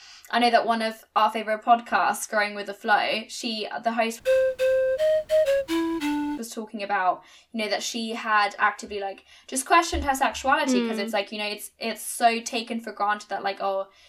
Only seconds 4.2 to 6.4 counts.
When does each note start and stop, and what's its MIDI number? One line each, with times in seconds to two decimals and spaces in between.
4.26 4.49 72
4.59 4.97 72
4.98 5.17 75
5.30 5.45 75
5.46 5.60 73
5.68 5.98 64
6.01 6.35 62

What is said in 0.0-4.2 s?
I know that one of our favorite podcasts, Growing with the Flow, she, the host